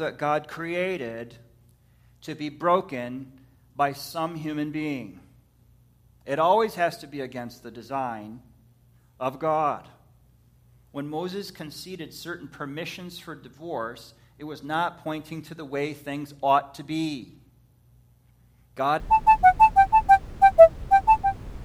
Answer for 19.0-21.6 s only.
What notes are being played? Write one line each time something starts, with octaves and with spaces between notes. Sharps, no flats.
A5
A5
F#5
A5
G5
A5
G5
G5
E5
G5
A5
G5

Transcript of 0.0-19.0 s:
that God created to be broken by some human being. It always has to be against the design of God. When Moses conceded certain permissions for divorce, it was not pointing to the way things ought to be. God